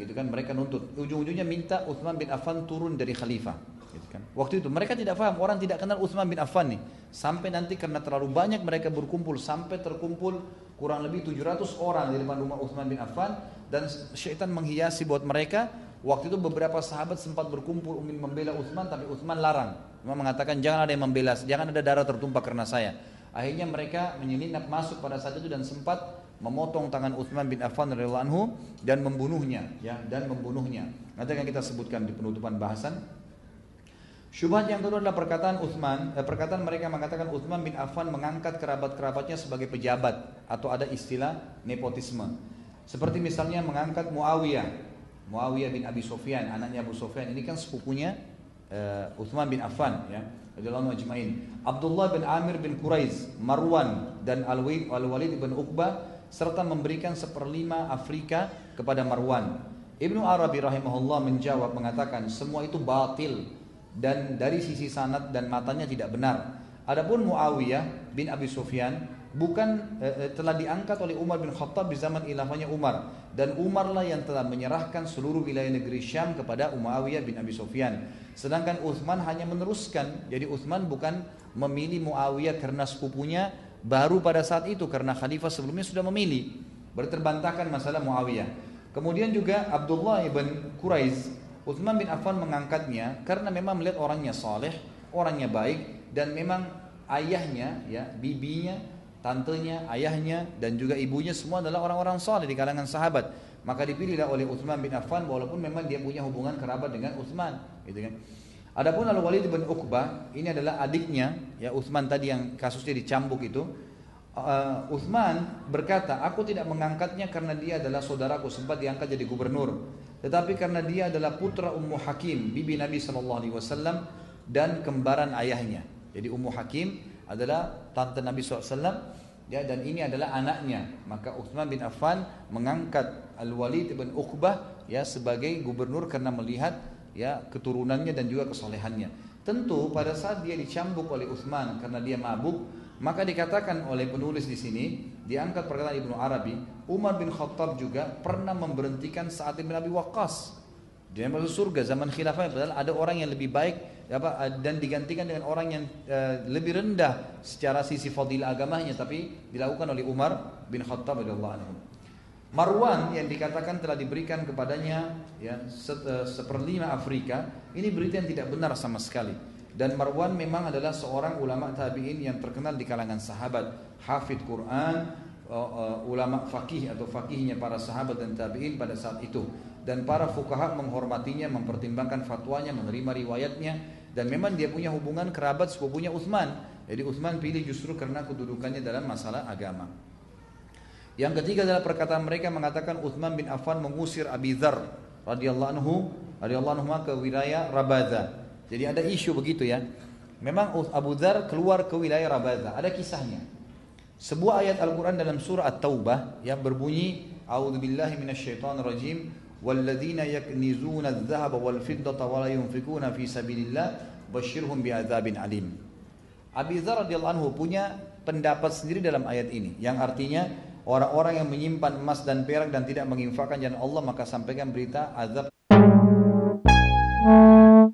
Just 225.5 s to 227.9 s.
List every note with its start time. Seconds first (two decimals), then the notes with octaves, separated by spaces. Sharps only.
225.71 A2 G3 G#3
226.65 B1 G#5
227.21 A3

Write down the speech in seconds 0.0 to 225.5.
gitu kan mereka nuntut ujung-ujungnya minta Utsman bin Affan turun dari khalifah gitu kan. Waktu itu mereka tidak paham orang tidak kenal Utsman bin Affan nih sampai nanti karena terlalu banyak mereka berkumpul sampai terkumpul kurang lebih 700 orang di depan rumah Utsman bin Affan dan syaitan menghiasi buat mereka Waktu itu beberapa sahabat sempat berkumpul ingin membela Utsman tapi Utsman larang. Utsman mengatakan jangan ada yang membela, jangan ada darah tertumpah karena saya. Akhirnya mereka menyelinap masuk pada saat itu dan sempat memotong tangan Utsman bin Affan radhiyallahu anhu dan membunuhnya ya dan membunuhnya. Nanti akan kita sebutkan di penutupan bahasan. Syubhat yang kedua adalah perkataan Utsman, eh, perkataan mereka mengatakan Utsman bin Affan mengangkat kerabat-kerabatnya sebagai pejabat atau ada istilah nepotisme. Seperti misalnya mengangkat Muawiyah Muawiyah bin Abi Sufyan, anaknya Abu Sufyan ini kan sepupunya uh, Uthman bin Affan ya. Radhiyallahu ajma'in. Abdullah bin Amir bin Quraiz, Marwan dan Al-Walid bin Uqbah serta memberikan seperlima Afrika kepada Marwan. Ibnu Arabi rahimahullah menjawab mengatakan semua itu batil dan dari sisi sanad dan matanya tidak benar. Adapun Muawiyah bin Abi Sufyan bukan eh, eh, telah diangkat oleh Umar bin Khattab di zaman ilahnya Umar. Dan Umar lah yang telah menyerahkan seluruh wilayah negeri Syam kepada Muawiyah bin Abi Sufyan. Sedangkan Uthman hanya meneruskan. Jadi Uthman bukan memilih Muawiyah karena sepupunya baru pada saat itu karena khalifah sebelumnya sudah memilih. Berterbantahkan masalah Muawiyah. Kemudian juga Abdullah ibn Quraiz Uthman bin Affan mengangkatnya karena memang melihat orangnya saleh orangnya baik dan memang ayahnya ya bibinya tantenya, ayahnya dan juga ibunya semua adalah orang-orang saleh di kalangan sahabat. Maka dipilihlah oleh Utsman bin Affan walaupun memang dia punya hubungan kerabat dengan Utsman, gitu kan. Adapun Al Walid bin Uqbah ini adalah adiknya ya Utsman tadi yang kasusnya dicambuk itu. Uh, Utsman berkata, aku tidak mengangkatnya karena dia adalah saudaraku sempat diangkat jadi gubernur, tetapi karena dia adalah putra Ummu Hakim, bibi Nabi Wasallam dan kembaran ayahnya. Jadi Ummu Hakim adalah tante Nabi SAW ya dan ini adalah anaknya. Maka Uthman bin Affan mengangkat Al Walid bin Uqbah ya sebagai gubernur karena melihat ya keturunannya dan juga kesolehannya. Tentu pada saat dia dicambuk oleh Uthman karena dia mabuk maka dikatakan oleh penulis di sini diangkat perkataan Ibnu Arabi Umar bin Khattab juga pernah memberhentikan saat bin Abi Waqqas dia masuk surga zaman khilafah padahal ada orang yang lebih baik apa dan digantikan dengan orang yang uh, lebih rendah secara sisi fadilah agamanya tapi dilakukan oleh Umar bin Khattab. Marwan yang dikatakan telah diberikan kepadanya ya eh, seperlima Afrika ini berita yang tidak benar sama sekali. Dan Marwan memang adalah seorang ulama tabi'in yang terkenal di kalangan sahabat. Hafid Quran uh, ulama fakih atau fakihnya para sahabat dan tabi'in pada saat itu dan para fukaha menghormatinya mempertimbangkan fatwanya menerima riwayatnya dan memang dia punya hubungan kerabat sepupunya Uthman. Jadi Uthman pilih justru karena kedudukannya dalam masalah agama. Yang ketiga adalah perkataan mereka mengatakan Uthman bin Affan mengusir Abi Dzar radhiyallahu anhu radhiyallahu anhu ke wilayah Rabadha. Jadi ada isu begitu ya. Memang Abu Dzar keluar ke wilayah Rabadha. Ada kisahnya. Sebuah ayat Al-Quran dalam surah At-Taubah yang berbunyi A'udzubillahi minasyaitonirrajim والذين يكنزون الذهب والفضة ولا ينفقون في سبيل الله بشرهم بعذاب عليم Abi Dzar radhiyallahu anhu punya pendapat sendiri dalam ayat ini yang artinya orang-orang yang menyimpan emas dan perak dan tidak menginfakkan jalan Allah maka sampaikan berita azab